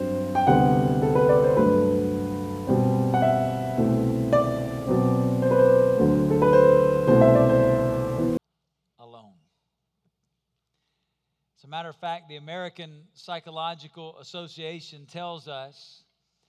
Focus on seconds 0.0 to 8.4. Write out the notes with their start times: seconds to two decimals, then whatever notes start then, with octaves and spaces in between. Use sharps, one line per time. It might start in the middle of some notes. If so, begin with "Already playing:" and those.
Already playing: G2 F#3 C4 C5
0.35 G5
0.47 D2 C3 G3 B3 F#5
1.02 A4
1.15 B4
1.29 D5
1.43 C5
1.56 G2 F#3 A3 B4
2.67 B2 G3 C4
3.14 F#5
3.22 E5
3.77 C2 B2 A3 C4
4.33 D5
4.87 B2 F#3 C4
5.42 C5
5.51 B4
5.59 C5
5.97 D2 D3 F#3 A3
6.30 A4
6.42 B4
6.53 C5
7.07 C2 B2 A3 C4 C5
7.21 E5
7.35 D5
7.49 C5
8.18 E3 B3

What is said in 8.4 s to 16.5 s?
alone. As a matter of fact, the American Psychological Association tells us